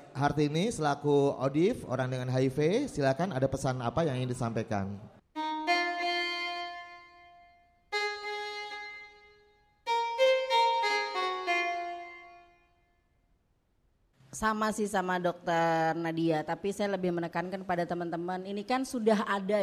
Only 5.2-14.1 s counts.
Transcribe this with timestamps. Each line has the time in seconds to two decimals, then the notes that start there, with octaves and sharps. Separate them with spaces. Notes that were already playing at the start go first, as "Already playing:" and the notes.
5.36 D#4
5.68 F4
6.00 F4
7.93 G#4
8.25 G#4
9.87 A#4
10.18 C5
10.50 A#4
10.83 G#4
11.15 F#4
11.47 F4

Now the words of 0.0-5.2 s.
Hartini selaku Odif orang dengan HIV, silakan ada pesan apa yang ingin disampaikan?